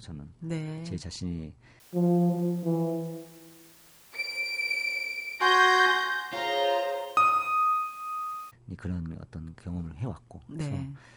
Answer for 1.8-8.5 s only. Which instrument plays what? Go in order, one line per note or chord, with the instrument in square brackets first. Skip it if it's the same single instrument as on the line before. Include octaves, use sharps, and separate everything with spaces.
[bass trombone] F3
F3
E3
[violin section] D7
[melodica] F#4 G#5 C6 [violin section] G6 A#6
[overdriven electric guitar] F4 [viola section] G#4 C5 [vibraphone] C#5 [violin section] A#5
[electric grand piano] D#6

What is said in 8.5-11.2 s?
그런 어떤 경험을 해왔고 그래서 네.